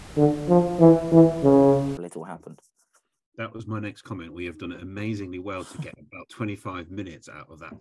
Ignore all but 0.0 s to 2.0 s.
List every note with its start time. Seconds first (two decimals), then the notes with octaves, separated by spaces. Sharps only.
0.17 D3
0.48 F3
0.80 E3
1.12 E3
1.43 C#3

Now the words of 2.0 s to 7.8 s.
little happened. That was my next comment. We have done it amazingly well to get about 25 minutes out of that